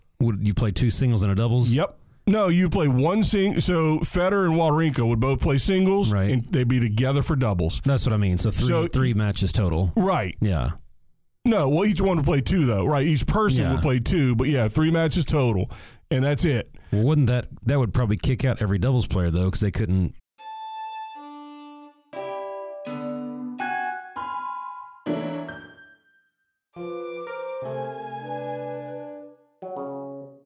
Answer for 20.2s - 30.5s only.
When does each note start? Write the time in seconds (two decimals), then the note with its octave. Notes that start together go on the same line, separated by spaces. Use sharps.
20.38 A5
21.17 D4
22.13 E4 G4 D5
22.87 D3 B3
23.60 F#4 G5 G#5 F#6 G#6
24.16 G#5 B5 C6 F6
25.06 E3 F#3 A3 A#3 D4 E4
25.48 G6
26.76 F3 B4 D6
27.27 A#4 C5
27.62 C3 A3 A#4 G#5
28.22 D4 B4
29.62 F#3
29.76 C#3